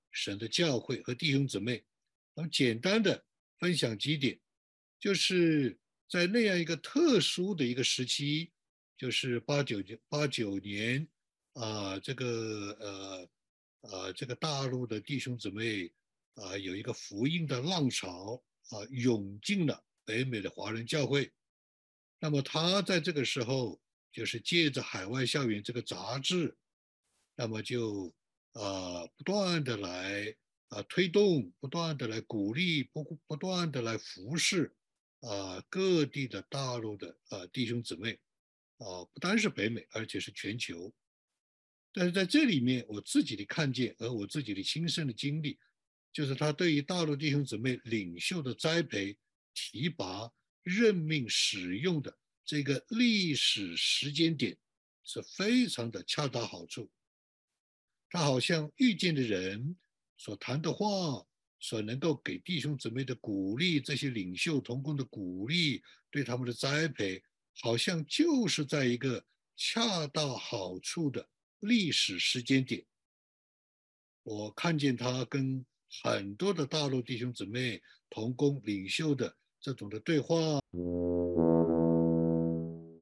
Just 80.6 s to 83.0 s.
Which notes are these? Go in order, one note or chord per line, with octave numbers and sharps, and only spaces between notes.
F2
E2
E2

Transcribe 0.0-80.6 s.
神的教会和弟兄姊妹。那么简单的分享几点，就是在那样一个特殊的一个时期，就是八九年八九年啊，这个呃。啊，这个大陆的弟兄姊妹啊，有一个福音的浪潮啊，涌进了北美的华人教会。那么他在这个时候，就是借着《海外校园》这个杂志，那么就啊，不断的来啊推动，不断的来鼓励，不不断的来服侍啊各地的大陆的啊弟兄姊妹啊，不单是北美，而且是全球。但是在这里面，我自己的看见和我自己的亲身的经历，就是他对于大陆弟兄姊妹领袖的栽培、提拔、任命、使用的这个历史时间点，是非常的恰到好处。他好像遇见的人所谈的话，所能够给弟兄姊妹的鼓励，这些领袖同工的鼓励，对他们的栽培，好像就是在一个恰到好处的。历史时间点，我看见他跟很多的大陆弟兄姊妹同工领袖的这种的对话，